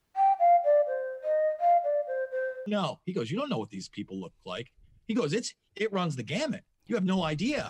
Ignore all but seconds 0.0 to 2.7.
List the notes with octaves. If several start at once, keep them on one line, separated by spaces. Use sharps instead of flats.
G5
F5
D5
C5
D#5
F5
D5
C5
C5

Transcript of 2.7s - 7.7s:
no. He goes, you don't know what these people look like. He goes, it's it runs the gamut. You have no idea.